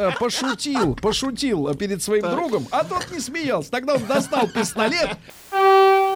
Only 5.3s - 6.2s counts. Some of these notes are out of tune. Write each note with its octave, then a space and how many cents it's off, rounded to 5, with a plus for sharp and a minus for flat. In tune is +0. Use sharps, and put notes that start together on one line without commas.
G4 -25